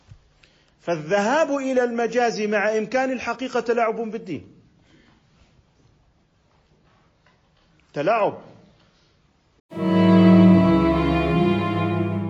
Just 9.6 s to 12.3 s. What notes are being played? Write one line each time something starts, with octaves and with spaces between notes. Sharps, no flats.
G#2 D#3 F#3 E4
C#2 C#3 E3 E4
F4
G#2 E3 G3 F4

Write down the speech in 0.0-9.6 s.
فالذهاب إلى المجاز مع إمكان الحقيقة تلاعب بالدين. تلاعب.